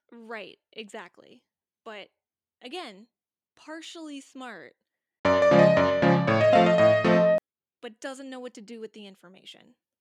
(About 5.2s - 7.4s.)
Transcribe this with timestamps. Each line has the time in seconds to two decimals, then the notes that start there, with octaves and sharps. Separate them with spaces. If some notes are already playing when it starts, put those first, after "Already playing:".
5.25 F#2 D5
5.42 D5
5.51 C#3 F3 G#3
5.59 D#5
5.77 F#2 D5
6.02 C#3 F3 G#3
6.27 A2 C#5
6.41 D#5
6.53 F3 A3 C4 F5
6.66 D#5
6.78 A2 D#5
7.04 F3 A3 C4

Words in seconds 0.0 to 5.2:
Right, exactly. But again, partially smart,